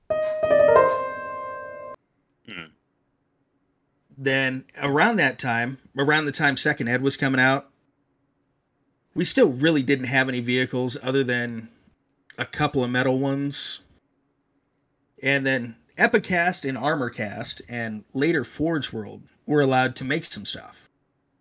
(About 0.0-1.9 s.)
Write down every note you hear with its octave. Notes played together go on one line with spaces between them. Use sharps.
D#5
D#5
D5
D#5
A#4
C5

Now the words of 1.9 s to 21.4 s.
Hmm. Then around that time, around the time Second Ed was coming out, we still really didn't have any vehicles other than a couple of metal ones. And then Epicast and Armorcast and later Forge World were allowed to make some stuff.